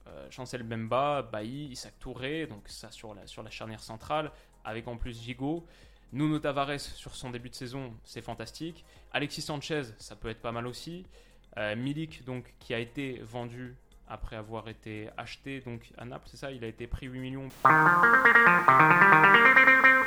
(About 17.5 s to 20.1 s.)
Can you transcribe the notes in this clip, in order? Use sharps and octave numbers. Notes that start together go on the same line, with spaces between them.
C3
D#3
F3
A#3
C4
A#3
A#3
F3
C3
D#3
F3
G3
D#3
G3
A#3
C4
C4
C4
C4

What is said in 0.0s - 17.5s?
Euh, Chancel Bemba, Bailly, Isaac Touré, donc ça sur la, sur la charnière centrale, avec en plus Gigot. Nuno Tavares sur son début de saison, c'est fantastique. Alexis Sanchez, ça peut être pas mal aussi. Euh, Milik, donc, qui a été vendu après avoir été acheté donc à Naples, c'est ça Il a été pris 8 millions